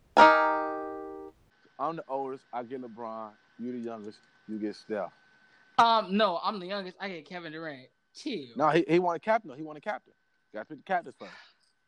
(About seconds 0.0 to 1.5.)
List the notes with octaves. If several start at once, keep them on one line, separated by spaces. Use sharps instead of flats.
D#4 G4 A#4 G#5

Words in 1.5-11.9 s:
I'm the oldest. I get LeBron. You the youngest. You get Steph. um, no, I'm the youngest. I get Kevin Durant. Chill. No, he he want a captain. He want a captain. Got to pick the captains first.